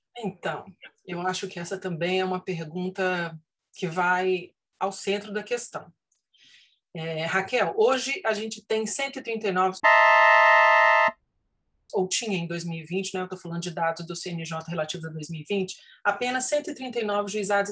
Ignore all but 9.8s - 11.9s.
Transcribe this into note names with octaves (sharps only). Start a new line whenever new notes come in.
D#5 E5 A5 A#5 C6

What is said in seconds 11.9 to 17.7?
ou tinha em 2020, né, eu estou falando de dados do CNJ relativos a 2020, apenas 139 juizados